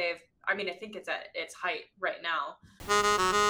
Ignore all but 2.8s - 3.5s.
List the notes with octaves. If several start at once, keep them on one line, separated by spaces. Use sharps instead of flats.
G#3
G#3
F#3
G#3